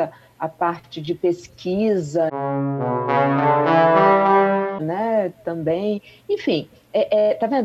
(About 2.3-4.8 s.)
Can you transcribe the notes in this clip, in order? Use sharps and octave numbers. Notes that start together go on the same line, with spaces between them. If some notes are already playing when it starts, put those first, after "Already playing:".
Already playing: C#3
B2
C#3
D3
E3
G3
G3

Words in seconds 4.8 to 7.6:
né? Também, enfim, é, é, tá vendo?